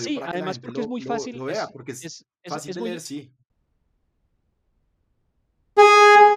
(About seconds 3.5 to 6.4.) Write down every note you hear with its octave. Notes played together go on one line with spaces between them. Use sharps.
G#4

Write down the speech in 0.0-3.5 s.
Sí, además porque es muy fácil. vea, porque es, fácil de leer, sí